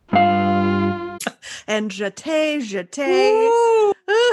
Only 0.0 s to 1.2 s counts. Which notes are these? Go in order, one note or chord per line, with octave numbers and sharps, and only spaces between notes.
G2 F4 F5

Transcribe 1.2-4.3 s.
and jete, jete.